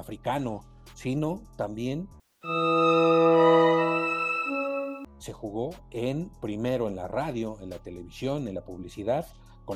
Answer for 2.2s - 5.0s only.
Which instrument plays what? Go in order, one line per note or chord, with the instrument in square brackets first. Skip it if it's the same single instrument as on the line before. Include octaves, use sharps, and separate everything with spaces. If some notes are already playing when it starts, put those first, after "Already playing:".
[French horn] E3 [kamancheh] D#6 E6
[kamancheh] D#5 B5
E6
[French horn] C#4